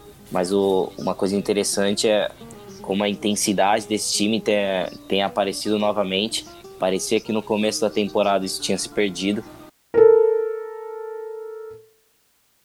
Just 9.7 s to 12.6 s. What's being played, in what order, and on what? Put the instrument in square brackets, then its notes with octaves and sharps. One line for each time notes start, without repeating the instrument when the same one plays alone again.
[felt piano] A4 A#4